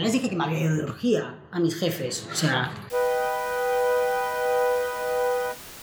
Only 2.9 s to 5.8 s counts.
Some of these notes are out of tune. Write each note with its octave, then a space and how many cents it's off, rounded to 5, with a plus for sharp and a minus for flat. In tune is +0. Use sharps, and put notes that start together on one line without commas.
B4 +0 D#5 +0 G5 -10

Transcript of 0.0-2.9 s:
les dije que me había ido de orgía a mis jefes, o sea,